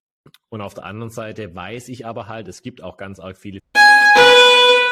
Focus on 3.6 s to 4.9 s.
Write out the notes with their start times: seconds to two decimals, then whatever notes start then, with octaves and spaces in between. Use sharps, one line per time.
3.75 G#5
4.15 B4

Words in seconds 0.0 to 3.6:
und auf der anderen Seite weiß ich aber halt, es gibt auch ganz arg viele